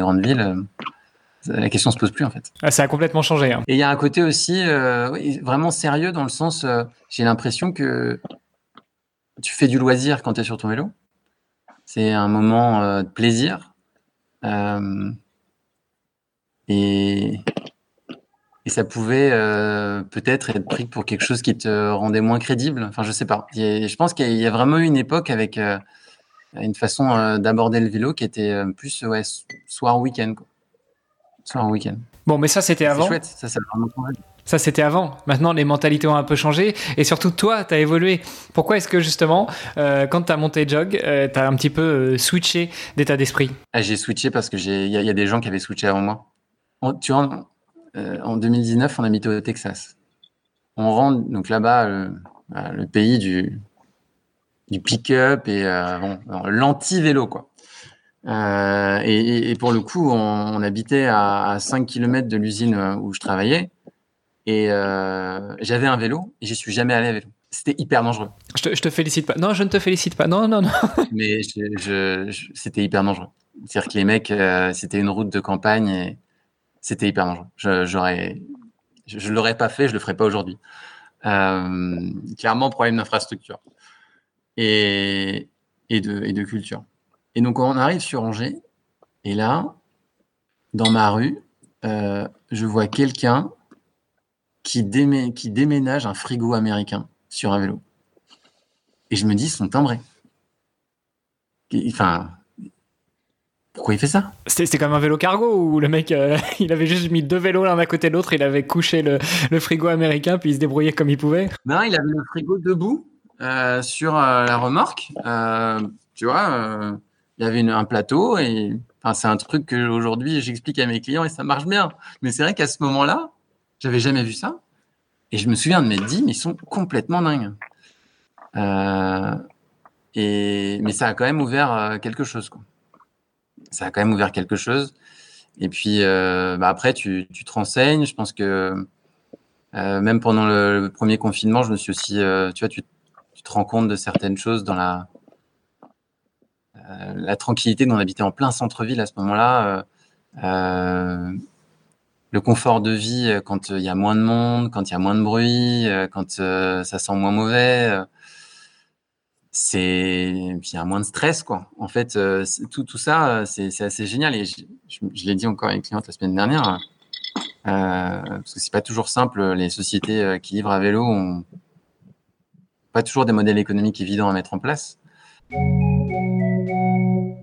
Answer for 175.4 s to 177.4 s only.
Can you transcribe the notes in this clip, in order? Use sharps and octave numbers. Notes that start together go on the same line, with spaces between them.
E2 C#3 F#3 F#5
G#5
B2 F#3 F#5
E5
B2 F#3 F#5